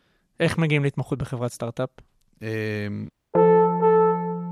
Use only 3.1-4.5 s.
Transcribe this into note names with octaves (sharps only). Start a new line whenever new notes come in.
F3 A4
A4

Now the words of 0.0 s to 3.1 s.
איך מגיעים להתמחות בחברת סטארט-אפ? אה,